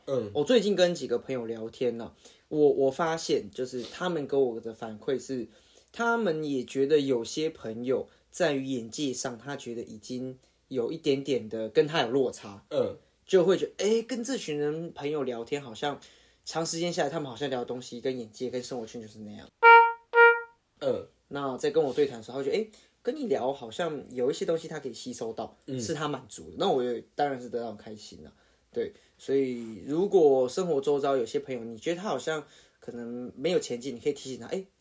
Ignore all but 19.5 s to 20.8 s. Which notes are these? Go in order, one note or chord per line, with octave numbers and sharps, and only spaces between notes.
A#4
A#4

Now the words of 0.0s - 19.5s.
嗯，我最近跟几个朋友聊天呢、我我发现就是他们给我的反馈是，他们也觉得有些朋友在于眼界上，他觉得已经有一点点的跟他有落差，嗯，就会觉得哎、诶跟这群人朋友聊天好像。长时间下来，他们好像聊的东西跟眼界跟生活圈就是那样。